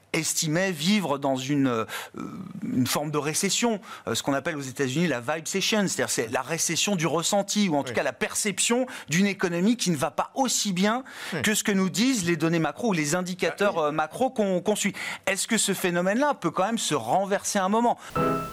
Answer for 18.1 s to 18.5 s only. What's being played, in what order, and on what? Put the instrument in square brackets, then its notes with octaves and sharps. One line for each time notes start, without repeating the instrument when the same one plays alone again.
[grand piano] C3 E3 G#3 E6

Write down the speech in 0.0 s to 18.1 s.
estimait vivre dans une, euh, une forme de récession, euh, ce qu'on appelle aux États-Unis la vibe session, c'est-à-dire c'est la récession du ressenti, ou en tout cas la perception d'une économie qui ne va pas aussi bien que ce que nous disent les données macro ou les indicateurs ah, macro qu'on suit. Est-ce que ce phénomène-là peut quand même se renverser à un moment?